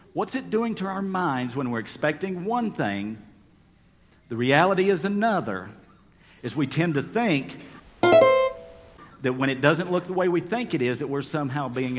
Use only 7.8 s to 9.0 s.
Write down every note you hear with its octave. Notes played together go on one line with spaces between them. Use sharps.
F4
E5
C5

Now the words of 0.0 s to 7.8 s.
What's it doing to our minds when we're expecting one thing? The reality is another. Is we tend to think